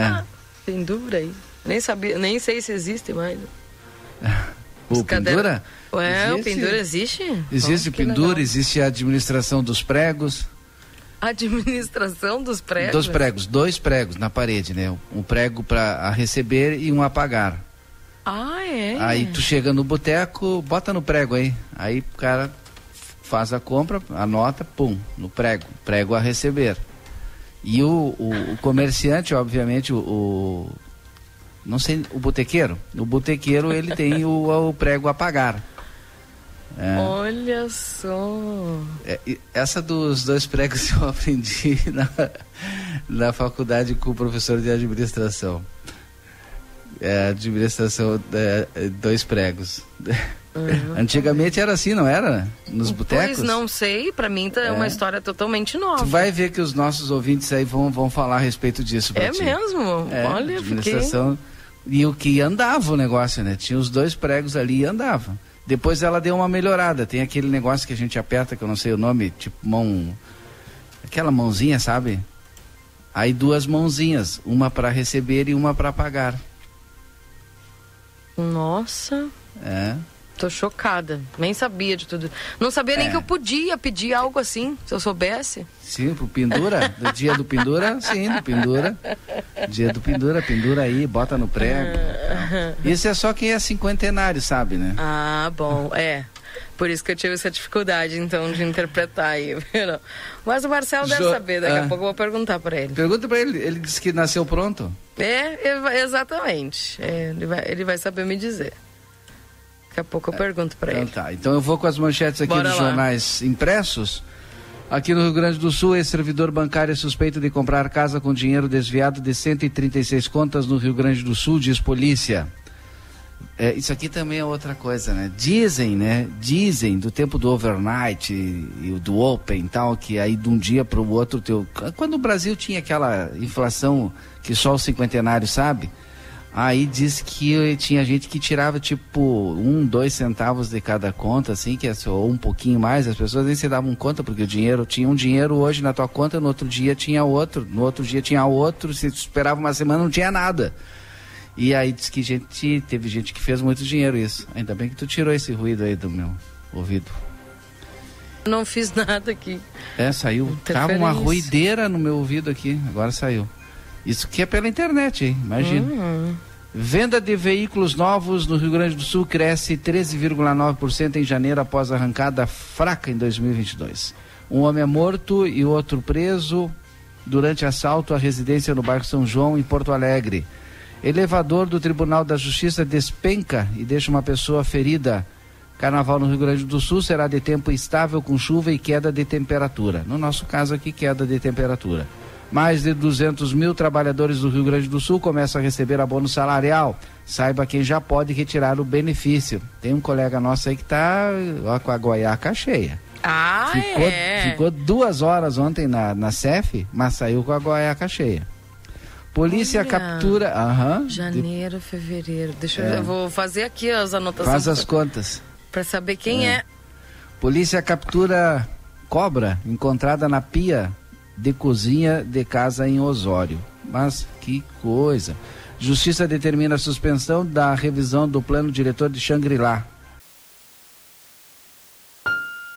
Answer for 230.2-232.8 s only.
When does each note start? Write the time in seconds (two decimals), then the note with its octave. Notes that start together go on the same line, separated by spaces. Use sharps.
232.26 F6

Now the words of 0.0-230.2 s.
Ah, pendura aí. Nem sabia, nem sei se existe mais. O pendura? Ué, existe, o pendura existe? Existe pendura, legal. existe a administração dos pregos. Administração dos pregos? Dos pregos, dois pregos na parede, né? Um prego para receber e um apagar. Ah, é? Aí tu chega no boteco, bota no prego aí. Aí o cara faz a compra, anota, pum, no prego, prego a receber. E o, o, o comerciante, obviamente, o, o não sei, o botequeiro. O botequeiro ele tem o, o prego a pagar. É. Olha só. É, essa dos dois pregos eu aprendi na, na faculdade com o professor de administração. É, administração, é, dois pregos. Uhum. Antigamente era assim, não era? Nos botecos? Pois não sei, para mim tá é uma história totalmente nova. Tu vai ver que os nossos ouvintes aí vão, vão falar a respeito disso. É ti. mesmo? É, Olha, administração. Fiquei... E o que andava o negócio, né? Tinha os dois pregos ali e andava. Depois ela deu uma melhorada. Tem aquele negócio que a gente aperta, que eu não sei o nome, tipo mão. Aquela mãozinha, sabe? Aí duas mãozinhas, uma para receber e uma para pagar. Nossa. É. Tô chocada. Nem sabia de tudo. Não sabia nem é. que eu podia pedir algo assim, se eu soubesse. Sim, pro pendura, do dia do pendura, sim, do pendura. Dia do pendura, pendura aí, bota no prego. Isso é só quem é cinquentenário, sabe, né? Ah, bom, é. Por isso que eu tive essa dificuldade, então, de interpretar aí. Mas o Marcelo deve jo saber, daqui ah, a pouco eu vou perguntar para ele. Pergunta para ele, ele disse que nasceu pronto? É, exatamente. É, ele, vai, ele vai saber me dizer. Daqui a pouco eu pergunto para então, ele. Tá, então eu vou com as manchetes aqui Bora dos lá. jornais impressos. Aqui no Rio Grande do Sul, esse servidor bancário é suspeito de comprar casa com dinheiro desviado de 136 contas no Rio Grande do Sul, diz polícia. É, isso aqui também é outra coisa, né? Dizem, né? Dizem do tempo do overnight e, e do open tal, que aí de um dia para o outro teu. Quando o Brasil tinha aquela inflação que só o cinquentenário sabe, Aí diz que tinha gente que tirava tipo um, dois centavos de cada conta, assim, que é só um pouquinho mais. As pessoas nem se davam conta, porque o dinheiro tinha um dinheiro hoje na tua conta, no outro dia tinha outro, no outro dia tinha outro, se esperava uma semana não tinha nada. E aí diz que gente, teve gente que fez muito dinheiro isso. Ainda bem que tu tirou esse ruído aí do meu ouvido. Não fiz nada aqui. É, saiu. Tava uma ruideira no meu ouvido aqui, agora saiu. Isso que é pela internet, hein? Imagina. Uhum. Venda de veículos novos no Rio Grande do Sul cresce 13,9% em janeiro após arrancada fraca em 2022. Um homem é morto e outro preso durante assalto à residência no bairro São João, em Porto Alegre. Elevador do Tribunal da Justiça despenca e deixa uma pessoa ferida. Carnaval no Rio Grande do Sul será de tempo instável com chuva e queda de temperatura. No nosso caso aqui, queda de temperatura. Mais de 200 mil trabalhadores do Rio Grande do Sul começam a receber abono salarial. Saiba quem já pode retirar o benefício. Tem um colega nosso aí que está com a goiaca cheia. Ah, ficou, é? Ficou duas horas ontem na, na CEF, mas saiu com a goiaca cheia. Polícia Olha, captura. Aham. Janeiro, de... fevereiro. Deixa é. eu, eu vou fazer aqui as anotações. Faz as contas. Para saber quem é. é. Polícia captura cobra encontrada na pia de cozinha de casa em Osório. Mas que coisa! Justiça determina a suspensão da revisão do plano diretor de Xangri-Lá.